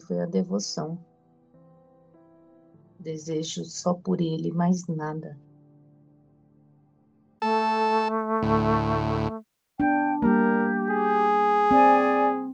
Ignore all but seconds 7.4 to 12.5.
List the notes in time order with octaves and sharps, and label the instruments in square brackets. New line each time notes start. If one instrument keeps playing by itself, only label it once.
[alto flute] A3 [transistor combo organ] A4 A5
[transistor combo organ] D2 A2
[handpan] B3 D4 [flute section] G5
[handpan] G3 A#3 [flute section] G4 [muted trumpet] A#4
[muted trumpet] G#4
[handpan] C4 [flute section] D5 G#5